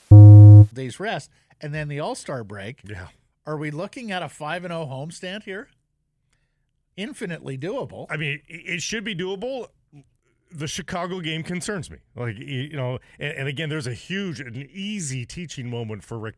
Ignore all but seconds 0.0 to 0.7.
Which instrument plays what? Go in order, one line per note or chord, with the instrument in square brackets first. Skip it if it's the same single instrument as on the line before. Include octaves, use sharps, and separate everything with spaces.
[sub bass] G#2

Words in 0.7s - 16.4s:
days rest, and then the All Star break. Yeah. Are we looking at a 5 and 0 homestand here? Infinitely doable. I mean, it it should be doable. The Chicago game concerns me. Like you know, and, and again, there's a huge, an easy teaching moment for Rick